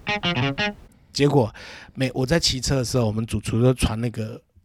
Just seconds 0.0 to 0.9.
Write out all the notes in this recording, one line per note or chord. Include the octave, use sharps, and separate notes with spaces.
G#3
F3
B2
C#3
G#3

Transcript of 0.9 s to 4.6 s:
结果没我在骑车的时候，我们主厨就传那个